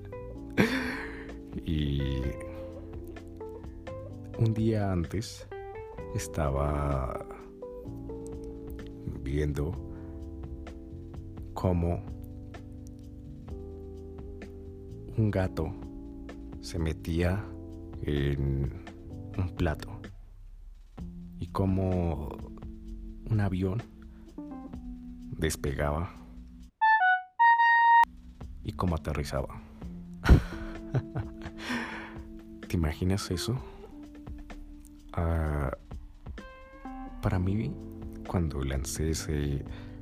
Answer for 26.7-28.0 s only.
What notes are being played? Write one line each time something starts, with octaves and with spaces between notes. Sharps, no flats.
A5
F#5
A#5
A#5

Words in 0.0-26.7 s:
y un día antes estaba viendo cómo un gato se metía en un plato y como un avión despegaba